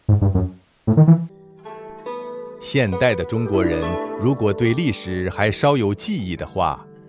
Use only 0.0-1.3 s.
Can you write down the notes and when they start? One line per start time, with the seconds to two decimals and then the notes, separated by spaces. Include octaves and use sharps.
0.09 G#2
0.21 G2
0.34 F#2
0.87 A2
0.97 D#3
1.08 E3